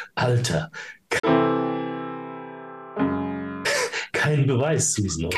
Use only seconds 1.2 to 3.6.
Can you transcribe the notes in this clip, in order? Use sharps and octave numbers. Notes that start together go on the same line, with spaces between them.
C3 E3 C4 E4 A4
F#2 C#3 G#3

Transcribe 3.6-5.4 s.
kein Beweis, Susan, oder?